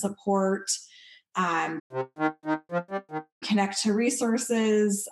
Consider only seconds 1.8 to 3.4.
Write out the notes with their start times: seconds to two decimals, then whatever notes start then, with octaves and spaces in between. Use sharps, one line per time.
1.93 C3
2.19 D#3
2.46 D#3
2.72 F3
2.91 G3
3.11 D#3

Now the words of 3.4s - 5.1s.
connect to resources,